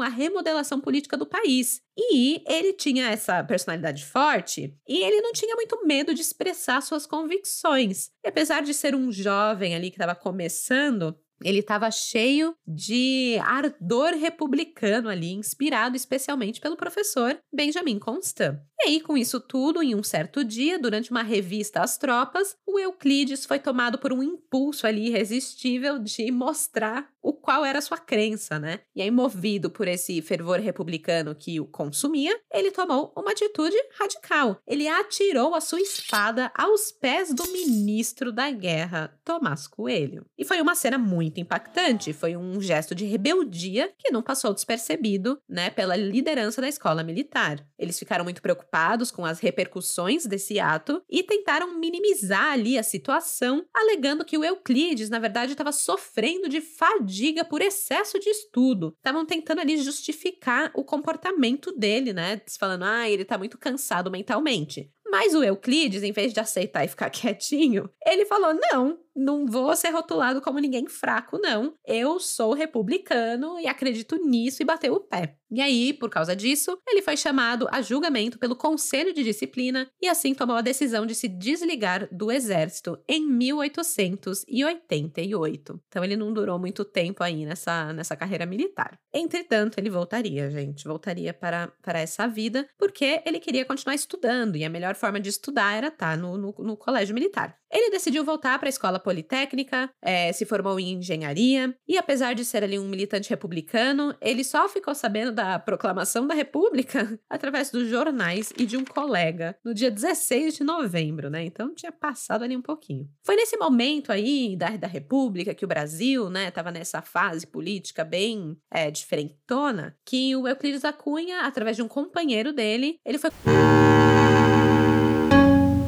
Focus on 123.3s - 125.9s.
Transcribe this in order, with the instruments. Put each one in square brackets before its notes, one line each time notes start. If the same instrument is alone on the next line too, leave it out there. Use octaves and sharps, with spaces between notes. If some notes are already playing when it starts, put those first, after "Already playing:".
[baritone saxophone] D#2 [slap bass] A2 D3 D#3
[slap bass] D#1 F#2 F#3 [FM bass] C#4